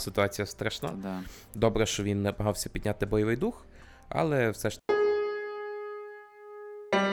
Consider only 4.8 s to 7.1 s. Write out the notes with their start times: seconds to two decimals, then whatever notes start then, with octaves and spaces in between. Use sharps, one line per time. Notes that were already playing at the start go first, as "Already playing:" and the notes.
4.89 G#4
6.93 G3